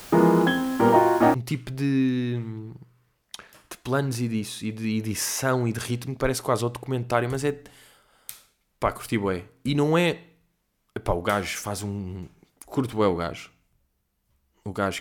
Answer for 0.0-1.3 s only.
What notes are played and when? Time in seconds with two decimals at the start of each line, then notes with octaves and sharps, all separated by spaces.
0.12 E3 F3 G#3 B3 E4 A#4
0.46 C4 G#6 G7
0.80 A#2 G3 B3 A#4
0.92 F4 F#4 D#5 G5 A#5
1.20 A#2 C#4 D#4 F#5 G5